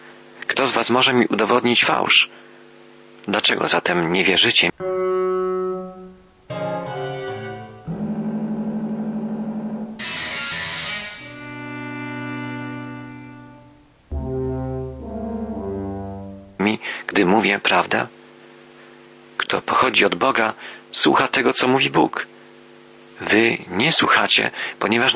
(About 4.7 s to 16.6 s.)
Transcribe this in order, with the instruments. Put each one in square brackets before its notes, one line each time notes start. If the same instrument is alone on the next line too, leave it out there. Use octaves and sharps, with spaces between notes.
[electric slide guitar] F#3
[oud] D3 F3 D#4 [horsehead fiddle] C#4 G#4
[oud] C#3 [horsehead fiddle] G4 F#5
[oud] A2
[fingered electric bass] E3 G#3 A3
[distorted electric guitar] B2 E4
D#2
C#5 F5
E2
E2 B3
G#3
[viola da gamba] B2 D4
[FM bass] D2 [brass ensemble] C3
[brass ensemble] G#2 A3 A#3
G2